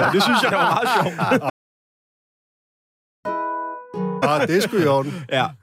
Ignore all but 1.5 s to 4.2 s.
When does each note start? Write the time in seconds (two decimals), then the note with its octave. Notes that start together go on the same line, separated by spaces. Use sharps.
3.25 E4 G#4 B4 D#5
3.94 D#3 F#3 G#4